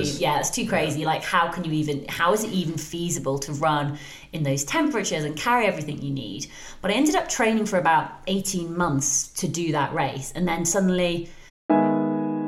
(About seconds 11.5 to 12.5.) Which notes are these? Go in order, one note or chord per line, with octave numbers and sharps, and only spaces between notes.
D#3 G#3 B3 E5 G#5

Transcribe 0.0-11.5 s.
extreme. Yeah, it's too crazy. Yeah. Like, how can you even? How is it even feasible to run in those temperatures and carry everything you need? But I ended up training for about eighteen months to do that race, and then suddenly,